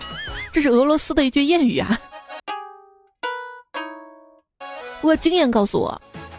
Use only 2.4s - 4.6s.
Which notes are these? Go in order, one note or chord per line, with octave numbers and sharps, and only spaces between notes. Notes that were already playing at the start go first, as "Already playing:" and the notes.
G4 G#4
A#4 B4
D#4 E4 C#5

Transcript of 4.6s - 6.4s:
不过经验告诉我，